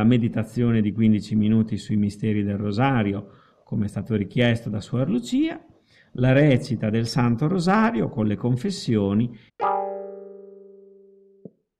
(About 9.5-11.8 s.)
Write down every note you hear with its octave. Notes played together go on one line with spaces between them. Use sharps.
G3 G#4 A#4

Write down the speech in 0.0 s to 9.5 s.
meditazione di 15 minuti sui misteri del Rosario, come è stato richiesto da Suor Lucia, la recita del Santo Rosario con le confessioni